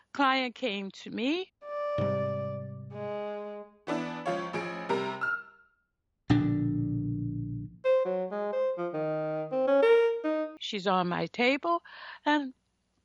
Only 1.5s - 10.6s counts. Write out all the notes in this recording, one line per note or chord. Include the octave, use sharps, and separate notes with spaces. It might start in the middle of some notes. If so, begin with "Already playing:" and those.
D5
G#2 C3 G3
G#3
E3 B3 D4 E4
C#2 F3 F4 C#5
A1 F3 G#4 D7
C3 G3 A#4 A#5
E6 F6
A#1 B2 D3 D4
C5
F#3
G#3
C5
F3
D#3
C4
C#4
A#4
D#4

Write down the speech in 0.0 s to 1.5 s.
Client came to me.